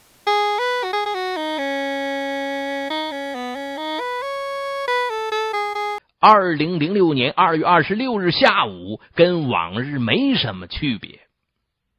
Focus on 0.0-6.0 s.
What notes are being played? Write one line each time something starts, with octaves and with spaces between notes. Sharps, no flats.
G#4
B4
F#4
G#4
G#4
F#4
D#4
C#4
D#4
C#4
B3
C#4
D#4
B4
C#5
B4
A4
A4
G#4
G#4